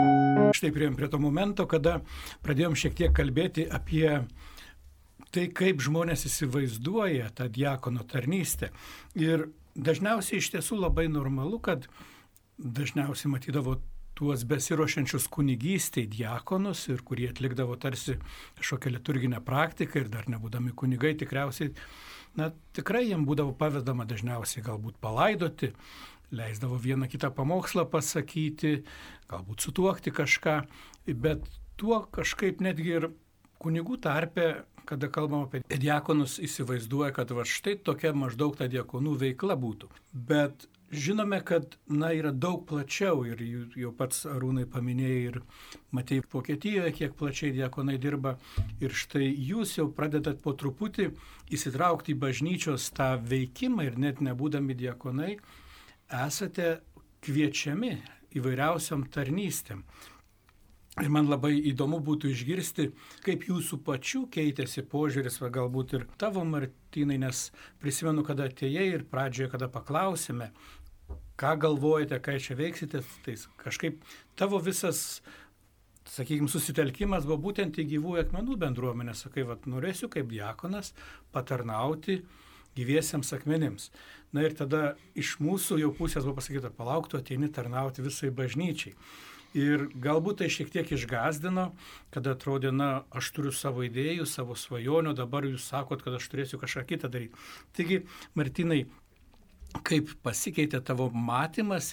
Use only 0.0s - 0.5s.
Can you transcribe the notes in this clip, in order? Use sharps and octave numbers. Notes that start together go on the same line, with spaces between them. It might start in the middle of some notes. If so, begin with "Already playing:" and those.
Already playing: C#3 F#5
G#3